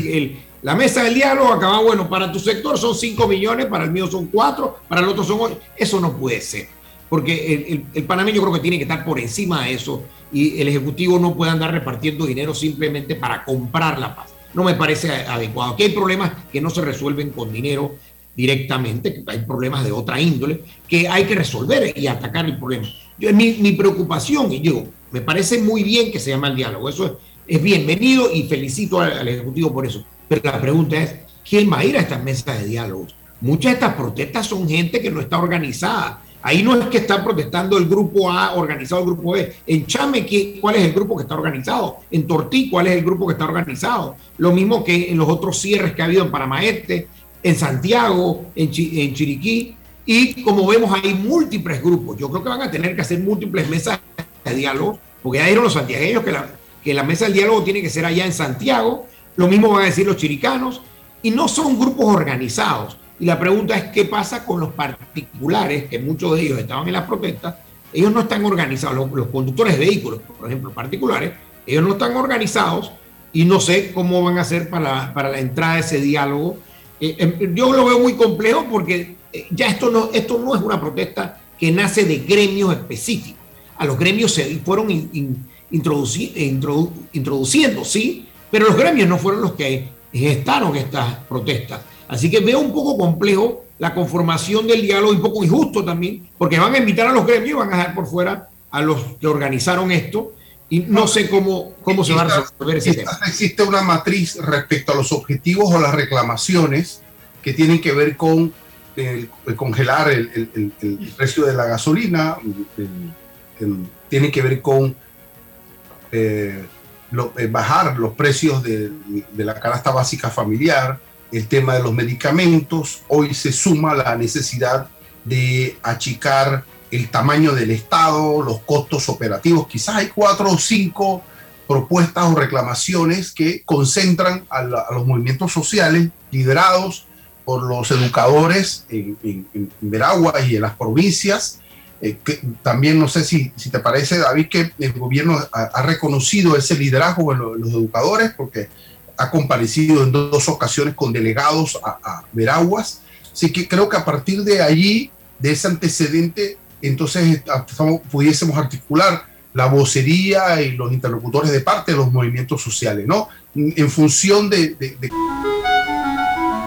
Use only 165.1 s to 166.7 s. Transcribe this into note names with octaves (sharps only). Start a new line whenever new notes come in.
E4
C#4
G#4
F#5
D4
C#4
F#5
E4
A3